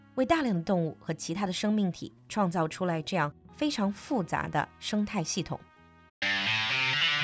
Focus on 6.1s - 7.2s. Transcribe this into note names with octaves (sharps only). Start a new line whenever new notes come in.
G2
A2
C3
D3
E3
D3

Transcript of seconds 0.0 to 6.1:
为大量的动物和其他的生命体创造出来这样非常复杂的生态系统。